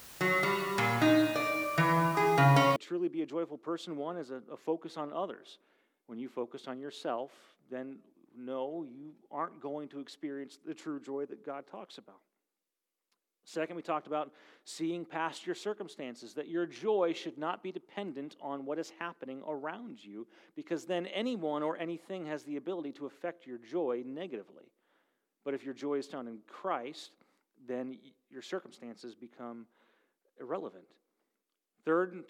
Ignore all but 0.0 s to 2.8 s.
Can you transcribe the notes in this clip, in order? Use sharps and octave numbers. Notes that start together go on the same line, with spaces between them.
F#3
G3
A#2
D#4
D5
E3
G#4
C#3
C#4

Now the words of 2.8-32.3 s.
truly be a joyful person, one is a, a focus on others. When you focus on yourself, then no, you aren't going to experience the true joy that God talks about. Second, we talked about seeing past your circumstances, that your joy should not be dependent on what is happening around you, because then anyone or anything has the ability to affect your joy negatively. But if your joy is found in Christ, then your circumstances become irrelevant. Third,